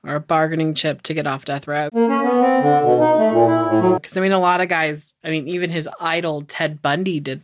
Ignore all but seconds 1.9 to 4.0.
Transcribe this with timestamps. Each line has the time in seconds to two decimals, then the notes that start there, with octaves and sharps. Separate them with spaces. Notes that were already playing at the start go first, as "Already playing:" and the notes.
1.94 A#3
2.09 C#4
2.23 B3
2.41 C4
2.61 D3
2.83 B2
3.00 D#4
3.18 A3
3.32 A#2
3.47 E4
3.66 A2
3.80 F#3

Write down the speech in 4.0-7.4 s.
Cause I mean, a lot of guys, I mean, even his idol Ted Bundy did